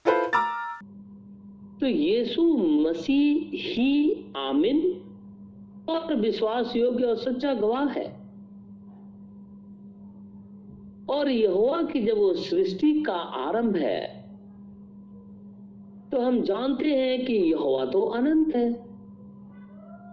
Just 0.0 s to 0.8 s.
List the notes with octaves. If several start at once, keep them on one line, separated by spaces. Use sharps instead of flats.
E4 F4 A4 B4 C5
A#5 D6 E6 F6 A6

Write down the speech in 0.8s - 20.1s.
तो यीशु मसीह ही आमिन और विश्वास, योग्य और सच्चा गवाह है। और यहोवा की जब वो सृष्टि का आरंभ है तो हम जानते हैं कि यहोवा तो अनंत है।